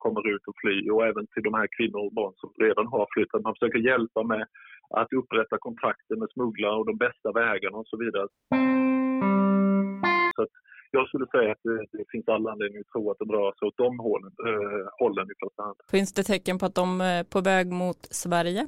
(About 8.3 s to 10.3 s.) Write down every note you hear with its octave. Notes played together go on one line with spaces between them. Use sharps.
C4
G3
F4